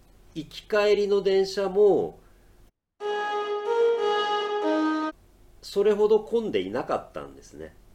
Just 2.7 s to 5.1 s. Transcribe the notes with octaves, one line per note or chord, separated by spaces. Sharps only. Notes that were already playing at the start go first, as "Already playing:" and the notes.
G#4
A#4
G#4
D#4